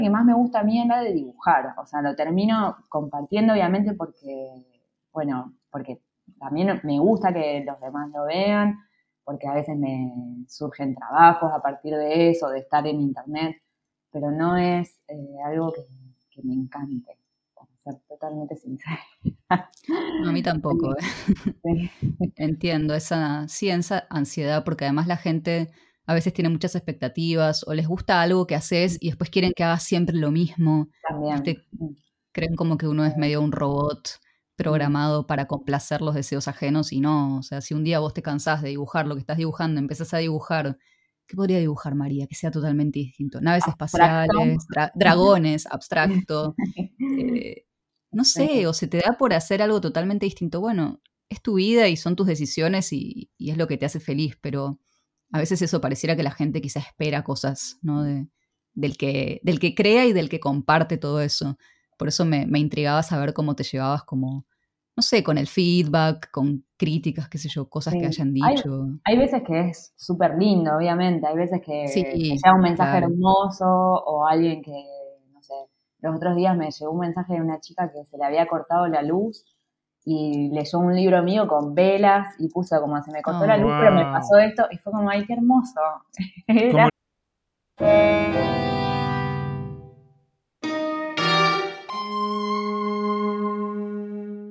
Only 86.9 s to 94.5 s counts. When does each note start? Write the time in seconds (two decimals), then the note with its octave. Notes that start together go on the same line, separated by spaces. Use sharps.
87.80 G1 D#2 G#3 A#3 E4 C#5 D#5 E5
88.34 A#2 C#3 B3 G4 C5 E5
90.64 D#4 D#5
91.18 E3 F#4 G4 A#4 D5
91.90 G#3 C6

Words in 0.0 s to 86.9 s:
que más me gusta a mí es la de dibujar. O sea, lo termino compartiendo obviamente porque bueno, porque también me gusta que los demás lo vean, porque a veces me surgen trabajos a partir de eso, de estar en internet, pero no es eh, algo que, me encante, para ser totalmente sincera. a mí tampoco. ¿eh? Entiendo esa, sí, ansiedad, porque además la gente a veces tiene muchas expectativas o les gusta algo que haces y después quieren que hagas siempre lo mismo. También. Mm. Creen como que uno es medio un robot programado para complacer los deseos ajenos y no, o sea, si un día vos te cansás de dibujar lo que estás dibujando, empezás a dibujar, ¿qué podría dibujar María? Que sea totalmente distinto. Naves espaciales, dragones, abstracto. Eh, no sé, o se te da por hacer algo totalmente distinto. Bueno, es tu vida y son tus decisiones y, es lo que te hace feliz, pero a veces eso pareciera que la gente quizá espera cosas, ¿no? del, que, del que crea y del que comparte todo eso. Por eso me, intrigaba saber cómo te llevabas como no sé, con el feedback, con críticas, qué sé yo, cosas que hayan dicho. Hay, veces que es súper lindo, obviamente, hay veces que, sea un mensaje hermoso o alguien que, no sé, los otros días me llegó un mensaje de una chica que se le había cortado la luz y leyó un libro mío con velas y puso como se me cortó la luz, pero me pasó esto y fue como, ay, qué hermoso. Como